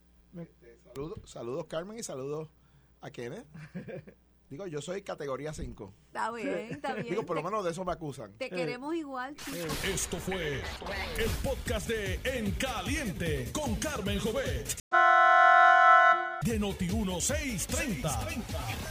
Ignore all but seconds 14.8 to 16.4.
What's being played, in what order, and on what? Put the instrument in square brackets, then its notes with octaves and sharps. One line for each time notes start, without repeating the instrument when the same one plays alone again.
[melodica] F4 E5 F#5